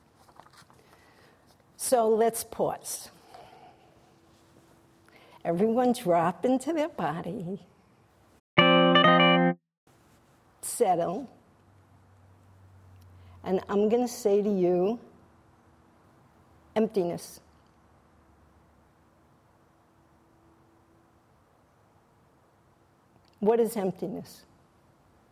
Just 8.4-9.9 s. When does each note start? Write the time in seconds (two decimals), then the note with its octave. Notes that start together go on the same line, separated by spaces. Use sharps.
8.58 F3 C4 D5
8.95 D5
9.04 F3 C4 D#5
9.20 D5